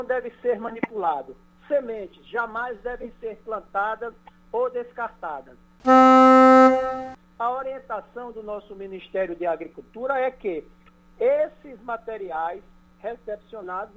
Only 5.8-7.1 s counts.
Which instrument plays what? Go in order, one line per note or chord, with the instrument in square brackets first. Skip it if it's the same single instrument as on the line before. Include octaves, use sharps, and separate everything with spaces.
[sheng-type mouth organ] C4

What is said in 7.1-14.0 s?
A orientação do nosso Ministério de Agricultura é que esses materiais recepcionados